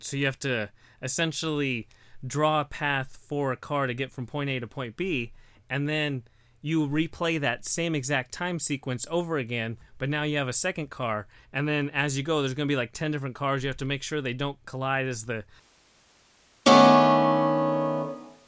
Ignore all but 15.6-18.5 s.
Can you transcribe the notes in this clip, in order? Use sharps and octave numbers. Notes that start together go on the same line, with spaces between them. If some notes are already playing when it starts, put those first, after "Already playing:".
D#3 A3 B3 C#4 D4